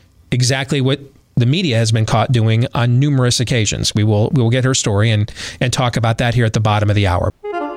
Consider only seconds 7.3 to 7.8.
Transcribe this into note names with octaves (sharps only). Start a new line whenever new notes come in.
G#4
F4
D4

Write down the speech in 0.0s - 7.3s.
exactly what the media has been caught doing on numerous occasions. We will we will get her story and and talk about that here at the bottom of the hour.